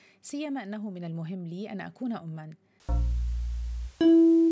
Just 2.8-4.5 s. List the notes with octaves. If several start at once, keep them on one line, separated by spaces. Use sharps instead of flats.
A#1
E4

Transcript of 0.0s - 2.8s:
سيما أنه من المهم لي أن أكون أماً.